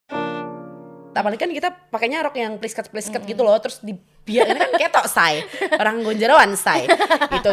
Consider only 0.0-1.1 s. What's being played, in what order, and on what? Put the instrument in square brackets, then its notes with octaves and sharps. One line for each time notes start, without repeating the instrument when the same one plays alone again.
[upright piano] C#3 F3 A#3 C#4 [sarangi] D4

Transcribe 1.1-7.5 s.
Apalagi kan kita pakainya rok yang plisket-plisket gitu loh, terus di biar ini kan ketok say. Orang gonjarawan say. gitu.